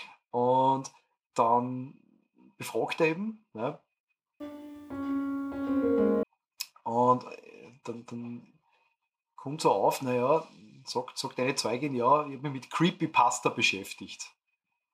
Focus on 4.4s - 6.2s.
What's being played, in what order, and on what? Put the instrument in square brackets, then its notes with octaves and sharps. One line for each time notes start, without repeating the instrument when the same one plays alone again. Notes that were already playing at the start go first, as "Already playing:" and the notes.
Already playing: [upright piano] D4
C#4
C#4
C4
A#3
G#3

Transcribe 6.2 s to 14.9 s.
und äh, dann, dann kommt so auf, naja, sagt, sagt eine Zeugin, ja, ich habe mich mit Creepypasta beschäftigt.